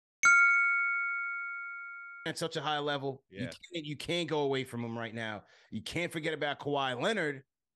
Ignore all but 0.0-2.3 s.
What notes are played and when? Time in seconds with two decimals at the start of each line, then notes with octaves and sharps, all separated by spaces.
0.23 F6 C#7